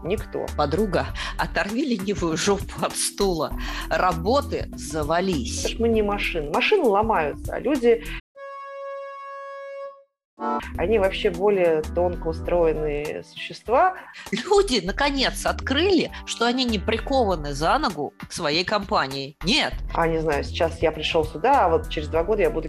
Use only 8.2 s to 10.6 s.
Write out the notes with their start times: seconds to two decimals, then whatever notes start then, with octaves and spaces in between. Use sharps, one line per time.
8.37 C#5
10.40 A#3 D4 E4 F#4 A4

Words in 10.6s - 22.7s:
они вообще более тонко устроенные существа. Люди, наконец, открыли, что они не прикованы за ногу к своей компании. Нет, А, не знаю, сейчас я пришел сюда, а вот через два года я буду